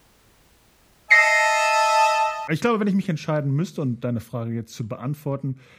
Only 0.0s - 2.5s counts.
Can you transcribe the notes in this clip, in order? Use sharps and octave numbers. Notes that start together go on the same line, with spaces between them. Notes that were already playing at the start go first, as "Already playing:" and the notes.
D#5 E5 A5 A#6 C7 C#7